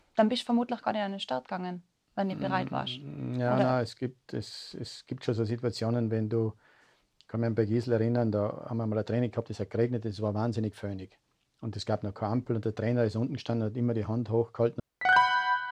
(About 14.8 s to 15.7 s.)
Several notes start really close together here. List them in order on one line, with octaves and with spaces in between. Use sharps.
B6 F#5 F#6 G6 B5